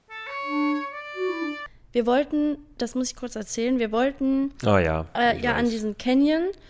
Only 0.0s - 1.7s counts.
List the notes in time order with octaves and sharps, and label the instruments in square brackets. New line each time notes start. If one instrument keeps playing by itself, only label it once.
[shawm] A4
C#5
[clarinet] D4
[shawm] D5
[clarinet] F#4
E4
D4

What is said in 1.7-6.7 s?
Wir wollten, das muss ich kurz erzählen, wir wollten Oh ja. äh, ja an diesen Canyon